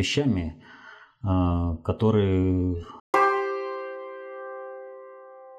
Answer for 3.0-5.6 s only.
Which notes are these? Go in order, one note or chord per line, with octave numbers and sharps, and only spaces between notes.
G4 C5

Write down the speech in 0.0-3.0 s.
вещами, э, которые,